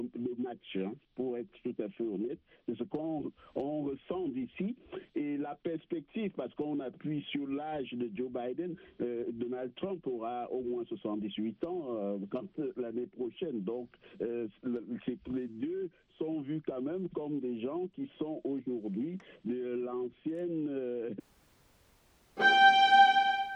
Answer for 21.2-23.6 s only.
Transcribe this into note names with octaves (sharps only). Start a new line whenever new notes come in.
G5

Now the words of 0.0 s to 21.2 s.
le match, hein, pour être tout à fait honnête. C'est ce qu'on on ressent d'ici. Et la perspective, parce qu'on appuie sur l'âge de Joe Biden, euh, Donald Trump aura au moins 78 ans euh, quand l'année prochaine. Donc, euh, les deux sont vus quand même comme des gens qui sont aujourd'hui de l'ancienne